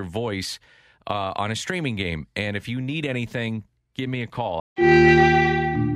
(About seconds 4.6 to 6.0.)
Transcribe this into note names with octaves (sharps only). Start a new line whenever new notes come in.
D#2 D#3 A#3 F4 G4
A#2 A3 D4